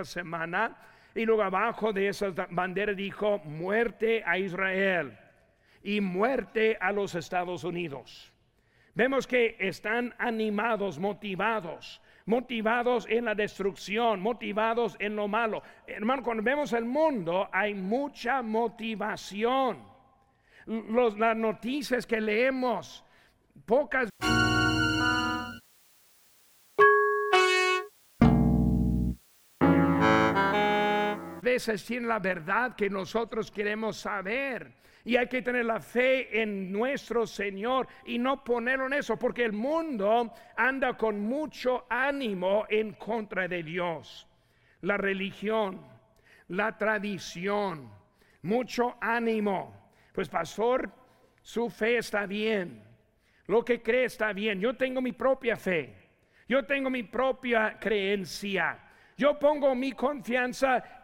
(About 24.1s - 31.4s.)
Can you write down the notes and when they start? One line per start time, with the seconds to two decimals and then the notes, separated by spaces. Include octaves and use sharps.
24.22 A#1 G2 A#3 D#4 F#4 F6 F#6
25.00 B3
26.79 G#4 C#6 G#6
27.32 F#4
28.22 B1 D3 A#3
29.61 F2 E3 C#4
30.00 A2
30.34 G3
30.52 G#3